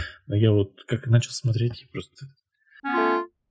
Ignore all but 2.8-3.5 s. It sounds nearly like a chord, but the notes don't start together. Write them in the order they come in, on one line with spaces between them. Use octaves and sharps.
C#4 B3 F4 A3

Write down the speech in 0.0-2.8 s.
Но я вот как начал смотреть, я просто...